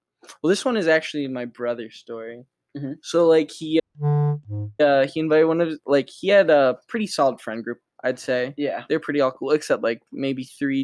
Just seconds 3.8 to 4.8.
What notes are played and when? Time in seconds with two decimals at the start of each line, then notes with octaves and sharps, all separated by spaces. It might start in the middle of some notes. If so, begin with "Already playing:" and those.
3.97 D3
4.47 G#2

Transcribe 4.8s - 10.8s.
uh he invited one of his like he had a pretty solid friend group, I'd say. Yeah. They're pretty all cool, except like maybe three